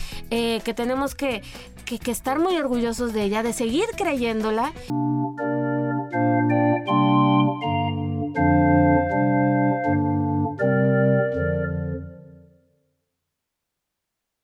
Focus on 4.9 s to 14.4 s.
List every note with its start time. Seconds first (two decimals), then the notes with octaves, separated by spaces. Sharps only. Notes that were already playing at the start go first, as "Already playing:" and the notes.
Already playing: C3 A#3 D4
5.38 C3 A#3 D4 A#4 D5
6.12 A#2 A#3 D4 C5 F5
6.50 D5 G5
6.87 C3 G3 A#3 D4 G5 C6
7.61 G2 D3 A#3 F5 A#5
8.36 F2 D3 F3 D4 C5 F5
9.10 C3 G3 D4
9.85 G2 D3 A#3 D4
10.59 C3 G3 C4 A#4 D5
11.34 F2 D3 F3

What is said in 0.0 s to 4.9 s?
eh, que tenemos que, que, que estar muy orgullosos de ella, de seguir creyéndola